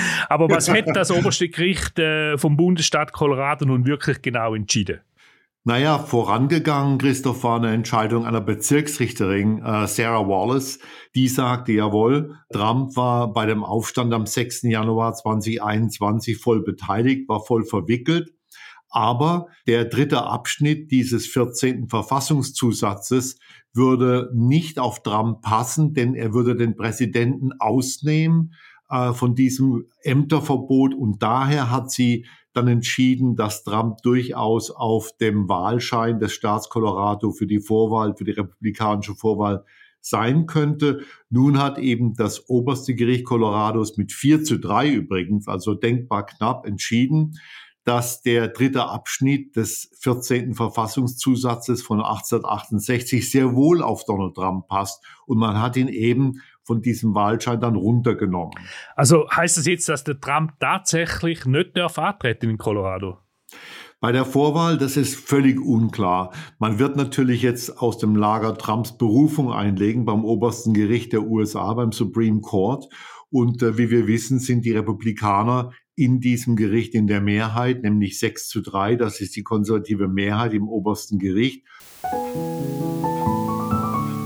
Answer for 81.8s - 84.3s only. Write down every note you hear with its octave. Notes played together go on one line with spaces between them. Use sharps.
F#5
B3 G#5
E3
C#3
E3
B3 A5
A5
A2 B5
B3 C#6
D6
A2 E6
D6
D3 C#6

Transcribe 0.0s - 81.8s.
Aber was hat das oberste Gericht äh, vom Bundesstaat Colorado nun wirklich genau entschieden? Naja, vorangegangen, Christoph, war eine Entscheidung einer Bezirksrichterin, äh, Sarah Wallace. Die sagte, jawohl, Trump war bei dem Aufstand am 6. Januar 2021 voll beteiligt, war voll verwickelt. Aber der dritte Abschnitt dieses 14. Verfassungszusatzes würde nicht auf Trump passen, denn er würde den Präsidenten ausnehmen äh, von diesem Ämterverbot und daher hat sie dann entschieden, dass Trump durchaus auf dem Wahlschein des Staats Colorado für die Vorwahl, für die republikanische Vorwahl sein könnte. Nun hat eben das oberste Gericht Colorados mit 4 zu 3 übrigens, also denkbar knapp entschieden, dass der dritte Abschnitt des 14. Verfassungszusatzes von 1868 sehr wohl auf Donald Trump passt. Und man hat ihn eben von diesem Wahlschein dann runtergenommen. Also heißt das jetzt, dass der Trump tatsächlich nicht darf antreten in Colorado? Bei der Vorwahl, das ist völlig unklar. Man wird natürlich jetzt aus dem Lager Trumps Berufung einlegen beim obersten Gericht der USA, beim Supreme Court. Und äh, wie wir wissen, sind die Republikaner in diesem Gericht in der Mehrheit, nämlich 6 zu 3. Das ist die konservative Mehrheit im obersten Gericht.